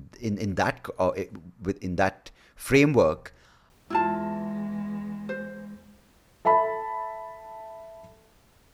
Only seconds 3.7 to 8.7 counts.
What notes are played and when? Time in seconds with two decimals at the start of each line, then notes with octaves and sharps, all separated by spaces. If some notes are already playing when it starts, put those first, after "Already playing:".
3.90 E2 G#3 E4 F4 A5
5.29 C5
6.45 A4 E5 A5 B5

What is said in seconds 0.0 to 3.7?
in in that uh, with in that framework,